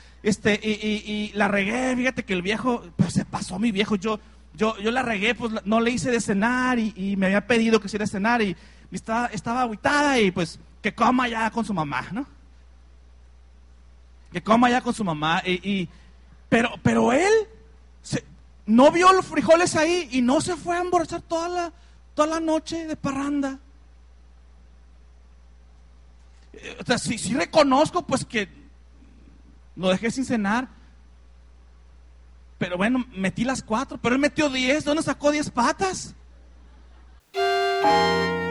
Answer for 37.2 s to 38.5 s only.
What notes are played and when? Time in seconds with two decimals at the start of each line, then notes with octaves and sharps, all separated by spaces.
37.35 G4 F5
37.84 F2 D4 A#4 E5 G#5 C6